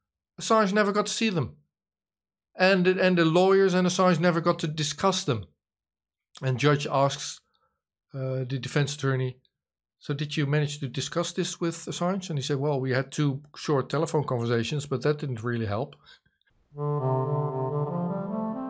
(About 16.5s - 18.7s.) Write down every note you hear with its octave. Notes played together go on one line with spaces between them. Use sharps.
D3
C3
D3
C3
D3
D3
F3
G3
A3
C4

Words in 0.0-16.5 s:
Assange never got to see them. And, and the lawyers and the Assange never got to discuss them. And judge asks uh, the defense attorney, so did you manage to discuss this with Assange? And he said, well, we had two short telephone conversations, but that didn't really help.